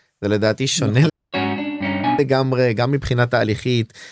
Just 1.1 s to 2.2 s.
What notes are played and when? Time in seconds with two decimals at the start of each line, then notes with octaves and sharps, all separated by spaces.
1.34 G#2 C#4 F#4 C#5
1.58 D4
1.80 G2 C#4 D#4
2.04 B2 D4 G#5